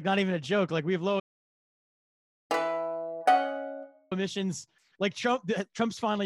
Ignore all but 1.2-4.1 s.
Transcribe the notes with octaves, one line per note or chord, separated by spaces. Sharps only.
E3 B4
C#4 D#5 F#5